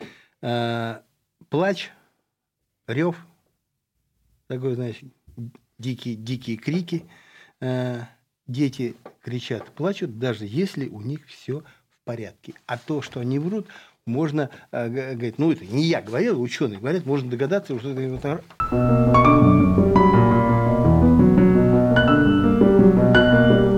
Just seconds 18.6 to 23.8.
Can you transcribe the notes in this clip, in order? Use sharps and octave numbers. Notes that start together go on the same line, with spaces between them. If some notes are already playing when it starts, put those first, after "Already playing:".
Already playing: E6
B2
A#3
B2
C#6
D3 D6
F#2
F#2
G3
F#3 B5
A#2
A#2
A#3
B2
E2
B3
F#3
F#3
B2
B2
A#3
F#6
D3 E6
G2
A#3
G3
F#3
B2
B2 F#6
A#3
G3